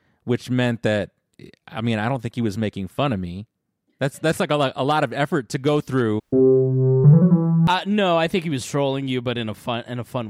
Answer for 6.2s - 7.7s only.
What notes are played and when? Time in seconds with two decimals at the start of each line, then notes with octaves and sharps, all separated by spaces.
6.32 C3
7.04 D3
7.13 E3
7.22 F#3
7.31 E3